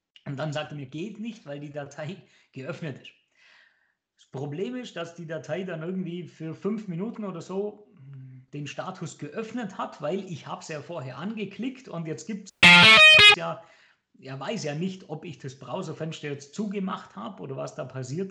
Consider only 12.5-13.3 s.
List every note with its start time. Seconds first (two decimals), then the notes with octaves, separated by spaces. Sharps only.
12.64 F3
12.83 A3
12.97 D#5
13.19 G#4